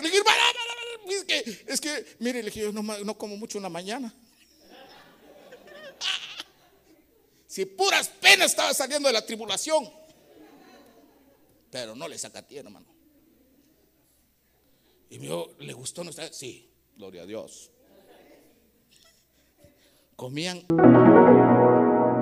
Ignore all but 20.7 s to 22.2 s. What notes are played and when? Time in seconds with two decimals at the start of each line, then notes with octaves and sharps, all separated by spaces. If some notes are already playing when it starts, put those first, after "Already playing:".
Already playing: E3
20.78 F#4
20.83 B2 C#4 E4
20.94 D#4 F#4
21.05 F#3 E4 G#4
21.16 F#4 A#4
21.27 B2 G#4 B4
21.49 B2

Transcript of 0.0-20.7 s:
Le dije, es que, es que, mire, le dije, yo no, como mucho en la mañana. Si puras penas estaba saliendo de la tribulación. Pero no le saca ti, hermano. Y me dijo, ¿le gustó nuestra? Sí, gloria a Dios. Comían